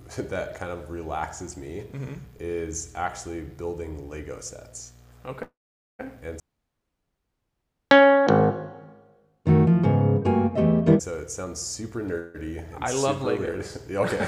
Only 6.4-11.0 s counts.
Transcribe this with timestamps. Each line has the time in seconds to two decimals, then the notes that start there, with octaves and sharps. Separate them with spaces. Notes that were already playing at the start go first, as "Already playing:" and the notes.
7.91 C#4
8.29 G#1
9.46 F#2 D#3 A3 F#4
9.67 F3
9.83 G#2 C#3 B3
10.25 G2 A3 A#3 F#4 G5 G#5
10.55 E2 G#3 A3 G4 D#5 E5
10.86 D#3 G3 B3 D4 E4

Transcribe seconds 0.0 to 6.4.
that kind of relaxes me mm-hmm. is actually building lego sets. Okay and